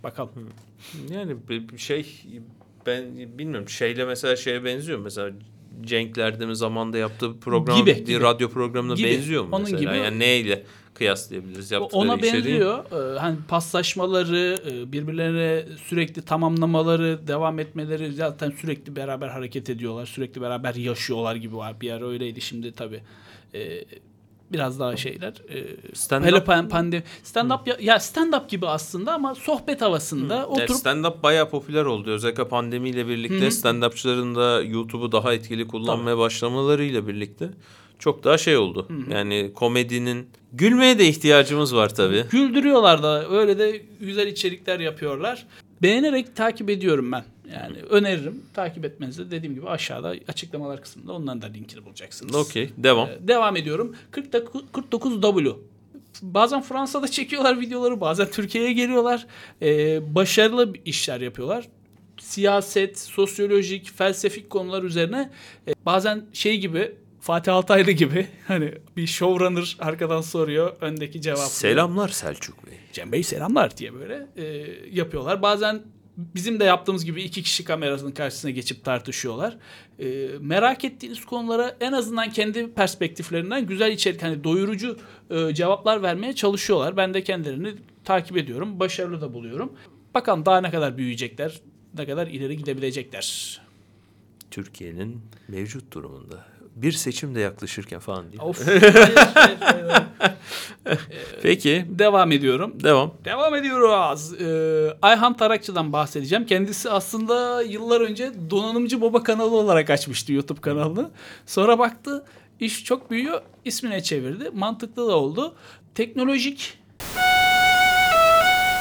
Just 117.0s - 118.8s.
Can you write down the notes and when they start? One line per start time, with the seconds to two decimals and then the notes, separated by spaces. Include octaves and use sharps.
117.18 F#5
118.11 E5
118.43 F#5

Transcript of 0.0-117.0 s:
Bakalım. Yani bir şey ben bilmiyorum şeyle mesela şeye benziyor mesela Cenk Erdem'in zamanda yaptığı program Gibi, bir gibi. radyo programına Gibi. benziyor mu Onun mesela? gibi. Yani neyle kıyaslayabiliriz yaptıkları Ona benziyor. Ee, hani paslaşmaları, e, birbirlerine sürekli tamamlamaları, devam etmeleri zaten sürekli beraber hareket ediyorlar. Sürekli beraber yaşıyorlar gibi var. Bir ara öyleydi. Şimdi tabii e, biraz daha şeyler. E, Stand-up hele pan- pandemi stand up ya, ya stand up gibi aslında ama sohbet havasında Yani oturup stand-up bayağı popüler oldu. Özellikle pandemiyle birlikte stand-upçıların da YouTube'u daha etkili kullanmaya başlamalarıyla birlikte çok daha şey oldu. Yani komedinin gülmeye de ihtiyacımız var tabii. Güldürüyorlar da öyle de güzel içerikler yapıyorlar. Beğenerek takip ediyorum ben. Yani öneririm. Takip etmenizi dediğim gibi aşağıda açıklamalar kısmında onların da linkini bulacaksınız. Okey, devam. Ee, devam ediyorum. 49 49W. Bazen Fransa'da çekiyorlar videoları, bazen Türkiye'ye geliyorlar. Ee, başarılı işler yapıyorlar. Siyaset, sosyolojik, felsefik konular üzerine e, bazen şey gibi Fatih Altaylı gibi hani bir showrunner arkadan soruyor, öndeki cevap. Selamlar Selçuk Bey. Cem Bey selamlar diye böyle e, yapıyorlar. Bazen bizim de yaptığımız gibi iki kişi kamerasının karşısına geçip tartışıyorlar. E, merak ettiğiniz konulara en azından kendi perspektiflerinden güzel içerik, hani doyurucu e, cevaplar vermeye çalışıyorlar. Ben de kendilerini takip ediyorum. Başarılı da buluyorum. Bakalım daha ne kadar büyüyecekler, ne kadar ileri gidebilecekler. Türkiye'nin mevcut durumunda bir seçim de yaklaşırken falan diye. Of. hayır, hayır, hayır. Peki, Devam ediyorum. devam. Devam ediyoruz. Ee, Ayhan Tarakçı'dan bahsedeceğim. Kendisi aslında yıllar önce Donanımcı Baba kanalı olarak açmıştı YouTube kanalını. Sonra baktı iş çok büyüyor. ismine çevirdi. Mantıklı da oldu. Teknolojik,